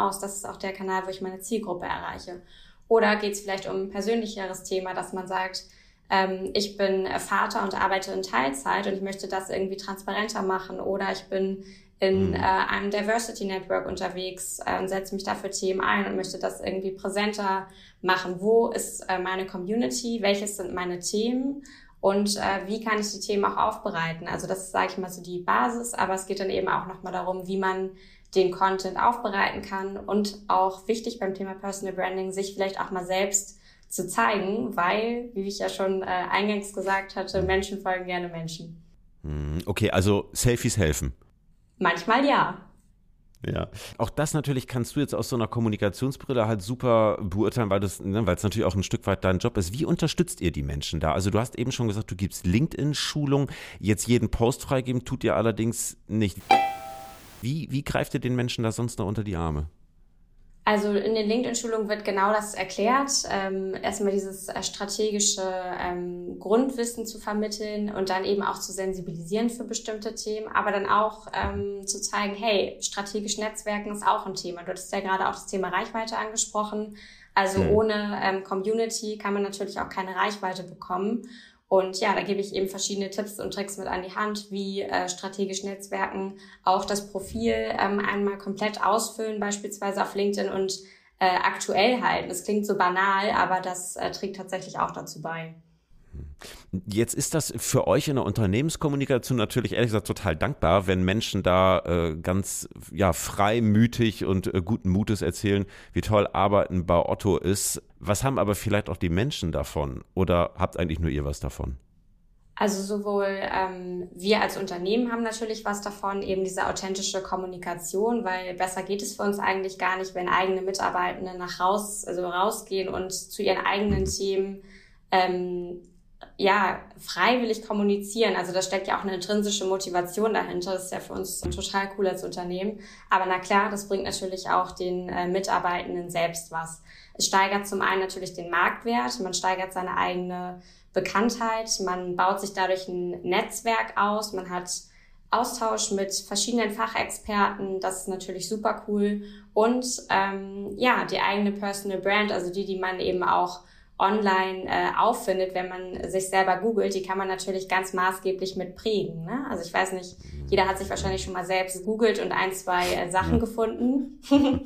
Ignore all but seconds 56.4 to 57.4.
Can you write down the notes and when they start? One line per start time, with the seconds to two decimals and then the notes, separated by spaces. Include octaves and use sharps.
56.51 E5 G5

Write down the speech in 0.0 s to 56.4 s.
aus. Das ist auch der Kanal, wo ich meine Zielgruppe erreiche. Oder geht es vielleicht um ein persönlicheres Thema, dass man sagt, ähm, ich bin Vater und arbeite in Teilzeit und ich möchte das irgendwie transparenter machen. Oder ich bin in mhm. äh, einem Diversity Network unterwegs äh, und setze mich dafür Themen ein und möchte das irgendwie präsenter machen. Wo ist äh, meine Community? Welches sind meine Themen? Und äh, wie kann ich die Themen auch aufbereiten? Also das ist, sage ich mal, so die Basis, aber es geht dann eben auch nochmal darum, wie man den Content aufbereiten kann und auch wichtig beim Thema Personal Branding, sich vielleicht auch mal selbst zu zeigen, weil, wie ich ja schon äh, eingangs gesagt hatte, Menschen folgen gerne Menschen. Mhm. Okay, also Selfies helfen. Manchmal ja. Ja, auch das natürlich kannst du jetzt aus so einer Kommunikationsbrille halt super beurteilen, weil das, ne, es natürlich auch ein Stück weit dein Job ist. Wie unterstützt ihr die Menschen da? Also du hast eben schon gesagt, du gibst LinkedIn-Schulung. Jetzt jeden Post freigeben tut ihr allerdings nicht.